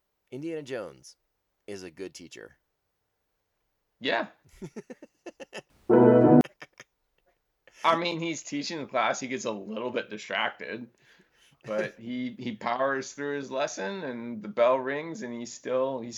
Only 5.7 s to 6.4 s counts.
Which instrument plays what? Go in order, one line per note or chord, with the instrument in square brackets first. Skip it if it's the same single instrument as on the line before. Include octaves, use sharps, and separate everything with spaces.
[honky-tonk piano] B2 A3 E4 B4
D3 B3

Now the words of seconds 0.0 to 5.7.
Indiana Jones is a good teacher? Yeah.